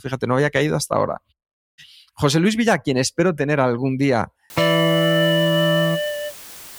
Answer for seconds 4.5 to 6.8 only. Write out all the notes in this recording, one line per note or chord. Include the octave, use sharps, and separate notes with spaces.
E3 D5